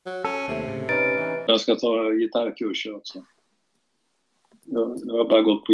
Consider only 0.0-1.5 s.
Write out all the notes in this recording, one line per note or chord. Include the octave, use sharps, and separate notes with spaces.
F#3
C#4 A4
D#2 C3 A3
A2 C#3
C#4 D#4 B4 A6 D7
E3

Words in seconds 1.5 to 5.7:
mig att jag ska ta gitarrkurser också. Jag, jag har bara gått på